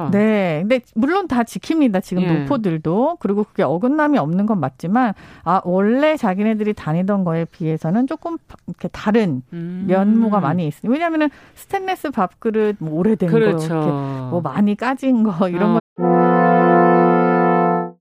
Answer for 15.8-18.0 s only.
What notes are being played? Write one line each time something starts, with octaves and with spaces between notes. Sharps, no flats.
F3 B3 F4 A4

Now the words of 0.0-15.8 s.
아, 네. 근데 물론 다 지킵니다. 지금 예. 노포들도 그리고 그게 어긋남이 없는 건 맞지만 아 원래 자기네들이 다니던 거에 비해서는 조금 이렇게 다른 음. 면모가 많이 있어요. 왜냐하면은 스테인레스 밥그릇 뭐 오래된 그렇죠. 거, 이렇게 뭐 많이 까진 거 이런 어.